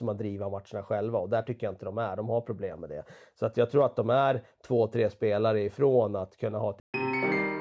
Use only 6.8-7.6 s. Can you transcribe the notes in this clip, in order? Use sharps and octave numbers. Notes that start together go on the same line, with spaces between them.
C3 D#7
C#7
D#3 G3
C7